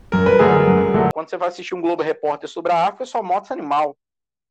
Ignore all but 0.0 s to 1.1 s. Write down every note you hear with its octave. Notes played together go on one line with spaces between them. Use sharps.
F#2 A#4
B4
D3 F#3 A3 G#4 A#4
F#2
D3 F#3 A3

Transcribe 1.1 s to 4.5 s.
Quando você vai assistir um Globo Repórter sobre a África, é só motos animal.